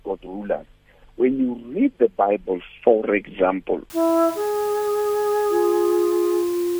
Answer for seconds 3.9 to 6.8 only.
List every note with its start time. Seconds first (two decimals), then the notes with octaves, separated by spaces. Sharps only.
3.93 E4
4.35 G#4
5.50 F4